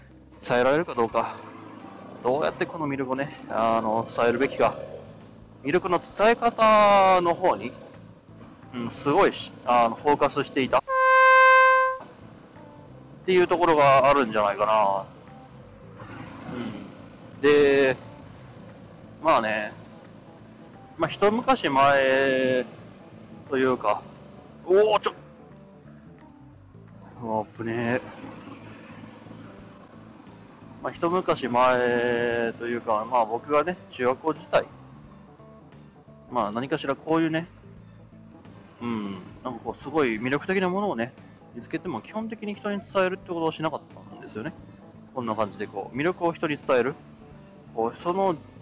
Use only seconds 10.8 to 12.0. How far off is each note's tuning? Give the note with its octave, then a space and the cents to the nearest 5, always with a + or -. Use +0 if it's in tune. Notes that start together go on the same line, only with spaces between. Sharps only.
C5 -5